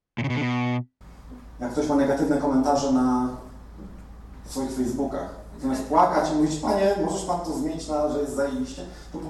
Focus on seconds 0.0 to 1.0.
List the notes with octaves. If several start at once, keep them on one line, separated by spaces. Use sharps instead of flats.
A#2
C#3
B2
D3
B2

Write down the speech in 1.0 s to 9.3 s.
Jak ktoś ma negatywne komentarze na swoich Facebookach, zamiast płakać i mówić, panie, możesz pan to zmienić na, że jest zajebiście, to po